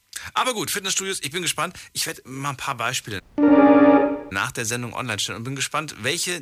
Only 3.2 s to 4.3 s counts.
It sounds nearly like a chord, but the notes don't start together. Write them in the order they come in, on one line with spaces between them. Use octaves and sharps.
D4 A#4 C#4 D5 G#4